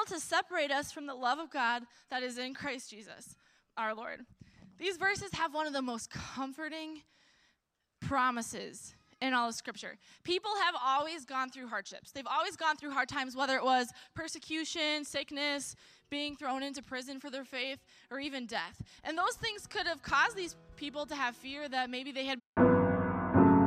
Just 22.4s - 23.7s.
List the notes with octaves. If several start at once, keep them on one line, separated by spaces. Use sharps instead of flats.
G#1 F#2 E3 B3 E4
G#1 F#2 C#3 F#3 A3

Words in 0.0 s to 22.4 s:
to separate us from the love of God that is in Christ Jesus, our Lord. These verses have one of the most comforting promises in all of Scripture. People have always gone through hardships. They've always gone through hard times, whether it was persecution, sickness, being thrown into prison for their faith, or even death. And those things could have caused these people to have fear that maybe they had